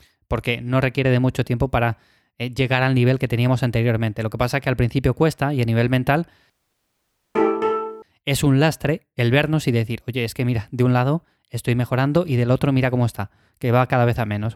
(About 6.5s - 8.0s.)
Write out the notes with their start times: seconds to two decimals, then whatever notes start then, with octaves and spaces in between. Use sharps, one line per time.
7.35 A3 E4 G4 A4
7.62 A4